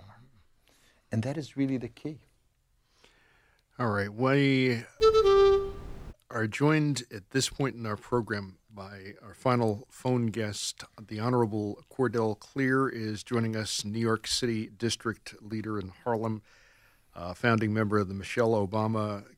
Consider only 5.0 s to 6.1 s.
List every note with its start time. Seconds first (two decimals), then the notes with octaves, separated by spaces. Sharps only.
5.01 A4
5.13 A4
5.23 G4